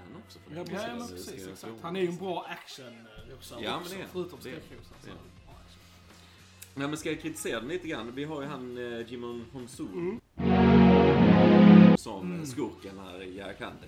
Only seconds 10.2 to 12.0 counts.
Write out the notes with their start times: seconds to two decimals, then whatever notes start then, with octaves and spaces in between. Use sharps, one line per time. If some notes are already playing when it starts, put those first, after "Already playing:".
10.36 E2 C#3 F#3 A#3
11.10 G#2 F3 G#3 B3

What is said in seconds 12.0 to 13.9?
som Mm. skurken här i Yarakande.